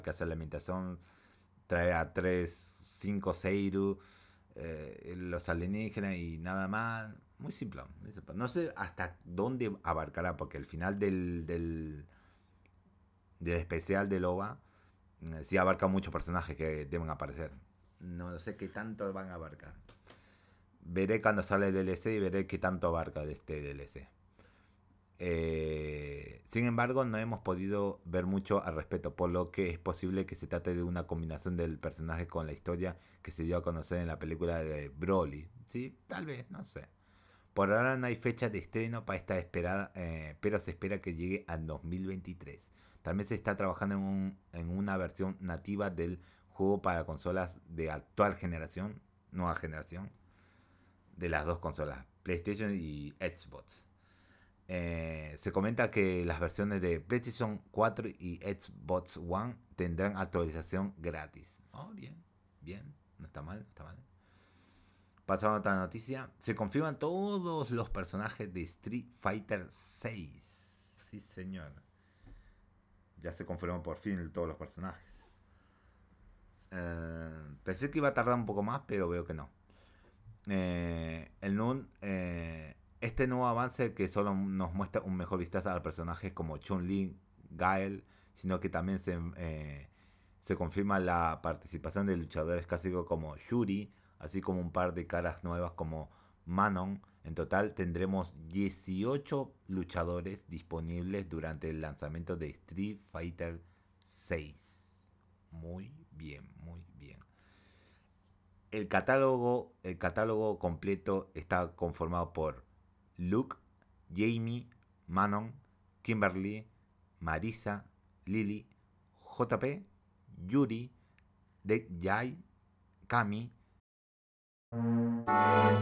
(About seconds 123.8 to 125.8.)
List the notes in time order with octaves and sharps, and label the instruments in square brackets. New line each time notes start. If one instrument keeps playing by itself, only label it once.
[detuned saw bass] A#2
[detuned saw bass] G#2 [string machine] A3 B4 [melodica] D4 F#4 A4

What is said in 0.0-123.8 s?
que hacer la imitación. Traer a 3, 5 Seiru eh, los alienígenas y nada más. Muy simple, No sé hasta dónde abarcará, porque el final del, del, del especial de Loba eh, sí abarca muchos personajes que deben aparecer. No sé qué tanto van a abarcar. Veré cuando sale el DLC y veré qué tanto abarca de este DLC. Eh, sin embargo, no hemos podido ver mucho al respecto, por lo que es posible que se trate de una combinación del personaje con la historia que se dio a conocer en la película de Broly. Sí, tal vez, no sé. Por ahora no hay fecha de estreno para esta esperada, eh, pero se espera que llegue al 2023. También se está trabajando en, en una versión nativa del juego para consolas de actual generación, nueva generación, de las dos consolas, PlayStation y Xbox. Eh, se comenta que las versiones de PlayStation 4 y Xbox One tendrán actualización gratis. Oh, bien, bien, no está mal, no está mal. Pasamos a otra noticia. Se confirman todos los personajes de Street Fighter 6. Sí, señor. Ya se confirmó por fin todos los personajes. Eh, pensé que iba a tardar un poco más, pero veo que no. Eh, el NUN este nuevo avance que solo nos muestra un mejor vistazo a personajes como Chun-Li, Gael, sino que también se, eh, se confirma la participación de luchadores clásicos como Yuri, así como un par de caras nuevas como Manon. En total tendremos 18 luchadores disponibles durante el lanzamiento de Street Fighter 6. Muy bien, muy bien. El catálogo, el catálogo completo está conformado por Luke, Jamie, Manon, Kimberly, Marisa, Lily, JP, Yuri, Jai, Kami,